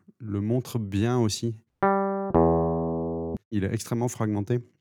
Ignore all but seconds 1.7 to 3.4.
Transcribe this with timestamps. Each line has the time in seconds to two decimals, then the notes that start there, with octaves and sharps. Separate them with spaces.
1.83 G3
2.35 E2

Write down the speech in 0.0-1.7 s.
le montre bien aussi.